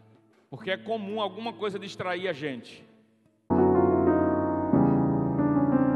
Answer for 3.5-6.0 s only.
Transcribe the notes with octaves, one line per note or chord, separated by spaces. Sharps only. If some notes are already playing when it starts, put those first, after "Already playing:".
Already playing: F#2 D3 F#3 B3 E4
F#4
F4
E4
D#4
E2 C#3 E3 G3
D4
C#4
C4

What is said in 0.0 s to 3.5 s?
Porque é comum alguma coisa distrair a gente.